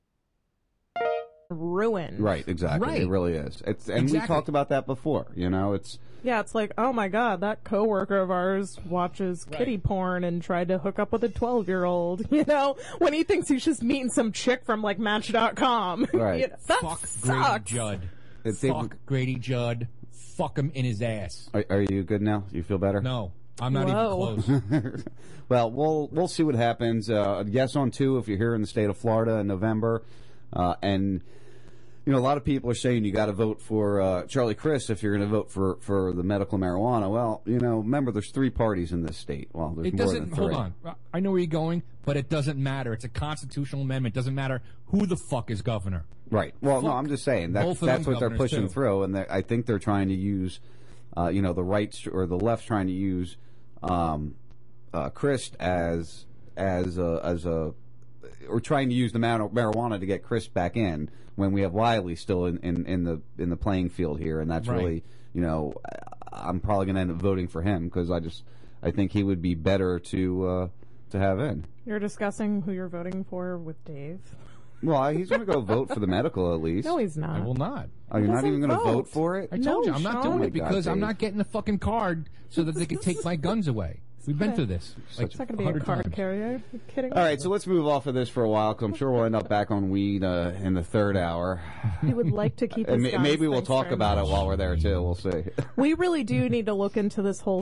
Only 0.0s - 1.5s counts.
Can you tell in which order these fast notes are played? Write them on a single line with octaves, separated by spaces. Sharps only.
F5 A#4 D#5